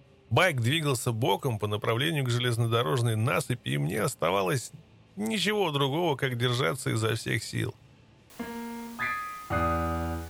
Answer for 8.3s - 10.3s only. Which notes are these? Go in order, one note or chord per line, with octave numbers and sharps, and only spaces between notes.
A#3
D#6 G#6 A6 B6 C7 D7
E2 D5 D#6 F#6 C7